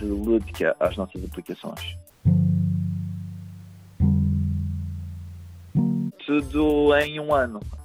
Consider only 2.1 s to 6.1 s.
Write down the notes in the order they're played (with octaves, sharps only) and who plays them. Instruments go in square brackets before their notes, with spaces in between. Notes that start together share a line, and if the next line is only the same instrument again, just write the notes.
[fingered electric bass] G2 D3 F3
F2 D3 G3
D3 F#3 A#3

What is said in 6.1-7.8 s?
Tudo em um ano.